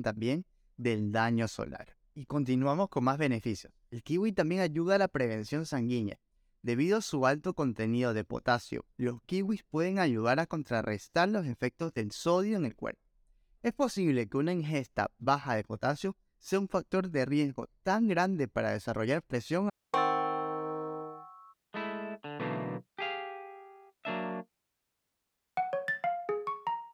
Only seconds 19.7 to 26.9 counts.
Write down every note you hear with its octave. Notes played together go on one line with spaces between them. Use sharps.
D#3 C4 F#5 G5 C#6 E6 A6
G#3 A3 E4
D3
B1 B2 D3 E3 A3 A#3
G4 G#4 F5
F#3 A#3 D4 E5
F#5
C#5
A6
F5
G#4
C#6
A#5